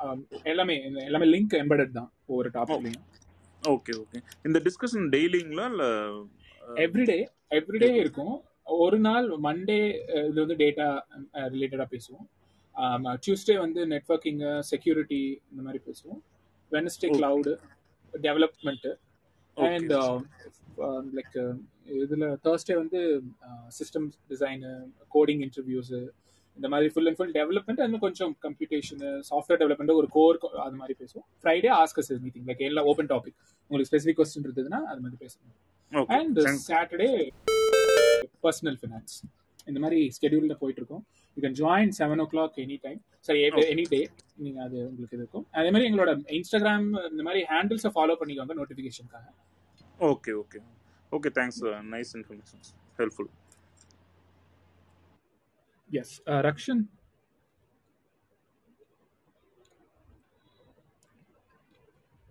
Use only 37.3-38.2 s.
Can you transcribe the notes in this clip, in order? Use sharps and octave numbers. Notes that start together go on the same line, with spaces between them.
A4
A4 C5
C5
A#4 D5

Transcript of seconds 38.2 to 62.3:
பர்சனல் ஃபினான்ஸ் இந்த மாதிரி ஸ்கெடியூல்ல போயிட்டு இருக்கோம் you can join seven o'clock any time சரி எனி டே நீங்க அது உங்களுக்கு இது இருக்கும். அதே மாதிரி எங்களோட இன்ஸ்டாகிராம் இந்த மாதிரி ஹேண்டில்ஸை ஃபாலோ பண்ணிக்கோங்க நோட்டிஃபிகேஷனுக்காக okay okay okay thanks nice information helpful yes Rakshan